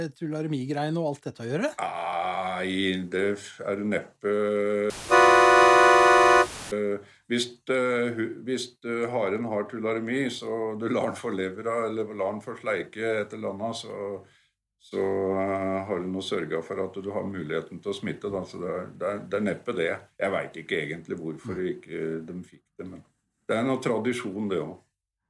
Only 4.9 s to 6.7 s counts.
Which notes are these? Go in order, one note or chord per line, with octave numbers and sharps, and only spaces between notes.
F4 F#4 B4 D5 D#6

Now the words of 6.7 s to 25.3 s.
Hvis, uh, hvis uh, haren har tularemi, så du lar den få levra eller lar den få sleike et eller annet, så, så uh, har du nå sørga for at du har muligheten til å smitte. Da. Så det er, det, er, det er, neppe det. Jeg veit ikke egentlig hvorfor ikke de fikk det, men det er noe tradisjon, det òg.